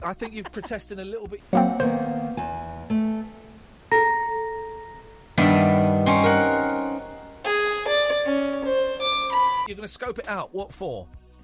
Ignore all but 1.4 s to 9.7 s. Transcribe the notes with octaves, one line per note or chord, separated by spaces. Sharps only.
F#3 A#3 C4 F#5
D#3 A#3 B3 C5
E2 G#5
A3
G#4 A4 A#5 A#6
G2 D#3 B3 D4 E5
C4 C#4 D#4 C6
A#4 F#5
G#4
D5
C#4
C5
D6
B5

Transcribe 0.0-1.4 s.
I think you're protesting a little bit.